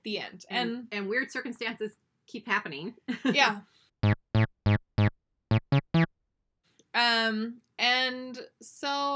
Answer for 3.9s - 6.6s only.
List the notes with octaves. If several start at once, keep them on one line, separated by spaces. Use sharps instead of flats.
G#2
A2
G#2
G#2
A2
C#3
E3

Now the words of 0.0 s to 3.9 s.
The end. and, And and weird circumstances keep happening. yeah.